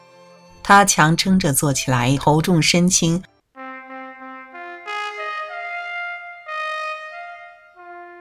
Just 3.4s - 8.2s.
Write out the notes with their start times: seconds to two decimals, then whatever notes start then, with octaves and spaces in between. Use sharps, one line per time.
3.57 C4
3.89 C4
4.21 C4
4.54 F4
4.86 G#4
5.18 D#5
5.50 F5
6.48 D#5
7.12 F5
7.77 F4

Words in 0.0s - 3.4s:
他强撑着坐起来，头重身轻，